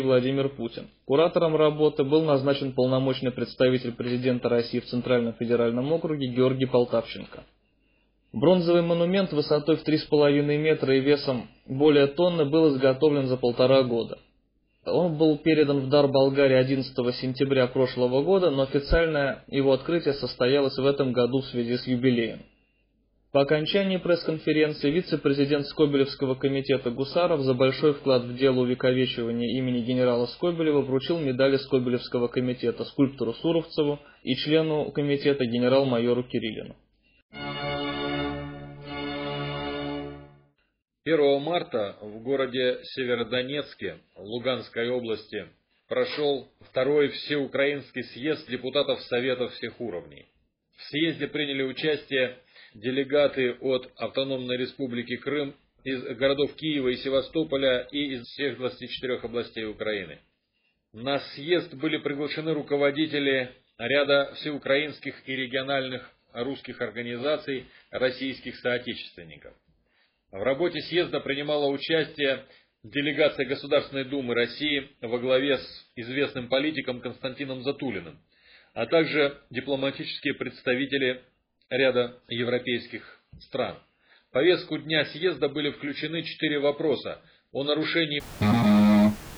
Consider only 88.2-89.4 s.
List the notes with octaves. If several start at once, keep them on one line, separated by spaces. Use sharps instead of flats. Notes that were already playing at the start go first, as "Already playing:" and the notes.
G#2
A#2
G#2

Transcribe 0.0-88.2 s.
Владимир Путин. Куратором работы был назначен полномочный представитель президента России в Центральном федеральном округе Георгий Полтавченко. Бронзовый монумент высотой в 3,5 метра и весом более тонны был изготовлен за полтора года. Он был передан в дар Болгарии 11 сентября прошлого года, но официальное его открытие состоялось в этом году в связи с юбилеем. По окончании пресс-конференции вице-президент Скобелевского комитета Гусаров за большой вклад в дело увековечивания имени генерала Скобелева вручил медали Скобелевского комитета скульптору Суровцеву и члену комитета генерал-майору Кириллину. 1 марта в городе Северодонецке Луганской области прошел второй всеукраинский съезд депутатов Советов всех уровней. В съезде приняли участие делегаты от Автономной Республики Крым, из городов Киева и Севастополя и из всех 24 областей Украины. На съезд были приглашены руководители ряда всеукраинских и региональных русских организаций российских соотечественников. В работе съезда принимала участие делегация Государственной Думы России во главе с известным политиком Константином Затулиным, а также дипломатические представители ряда европейских стран. В повестку дня съезда были включены четыре вопроса о нарушении